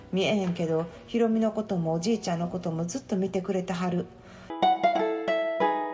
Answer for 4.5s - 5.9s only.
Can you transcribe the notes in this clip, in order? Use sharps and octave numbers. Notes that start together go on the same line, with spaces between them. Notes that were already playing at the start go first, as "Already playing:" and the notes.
Already playing: E4 G#4 B4
F#5
F5
E4 A4 F#5
E5
D#4 G#4 B4